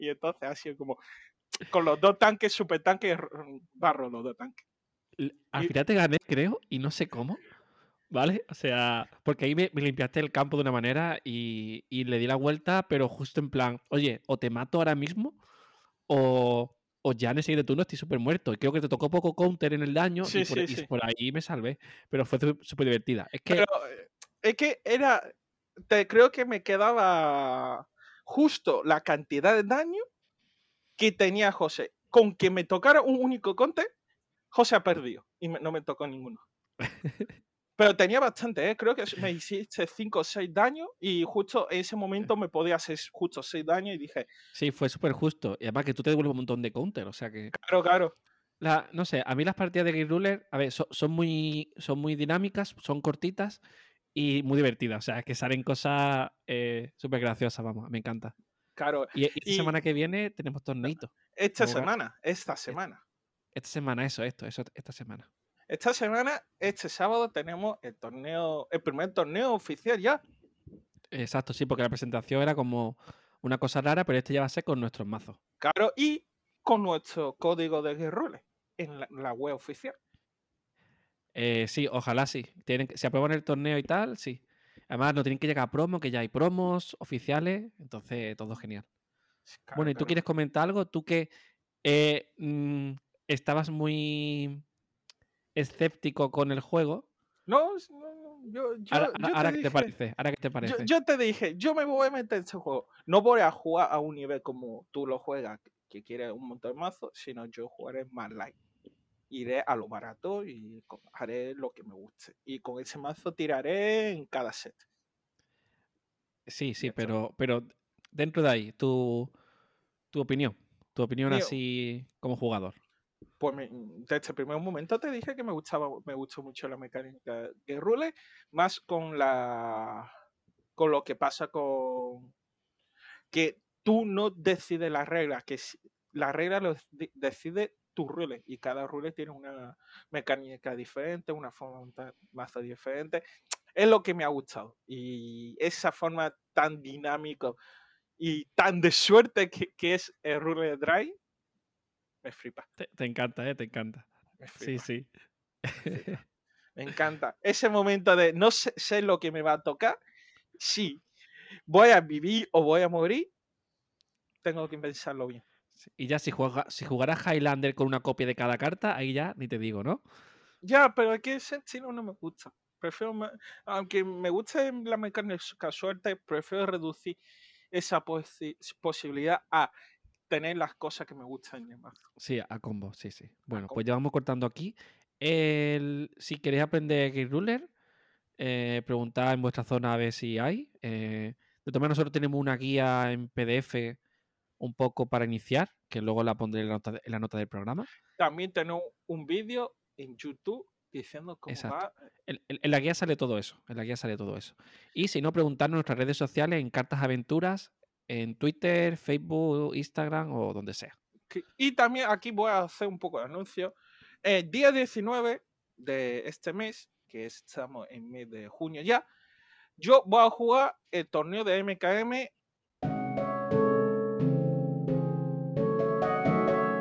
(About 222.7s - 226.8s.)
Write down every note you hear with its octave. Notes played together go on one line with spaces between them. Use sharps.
C3 D#3 G#3 C#4 D#5 F#5
C#5 E5
C3 D#3 G#3 C#4 A4 C#5
C#3 E3 C4
C#3 E3 C4 G#4 C5
D#3 F#3 A3 C#4 A4 C#5
C#5 E5
D#5 F#5
D#3 F#3 A3 C#4 C#5 E5
C#5 E5